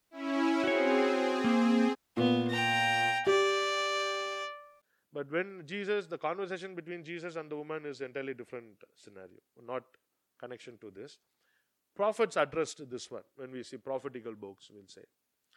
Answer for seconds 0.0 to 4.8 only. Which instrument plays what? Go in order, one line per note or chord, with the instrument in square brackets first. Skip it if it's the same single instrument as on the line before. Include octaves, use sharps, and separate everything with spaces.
[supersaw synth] C#4 E4
[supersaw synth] C4 G#4 [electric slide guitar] F#4 C#5
[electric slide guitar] A#3
[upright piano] A#2 [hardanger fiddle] B3
[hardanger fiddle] G5 A#5
[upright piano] G4 [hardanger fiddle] D5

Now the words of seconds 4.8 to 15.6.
But when Jesus, the conversation between Jesus and the woman is entirely different scenario, not connection to this. Prophets addressed this one when we see prophetical books, we'll say.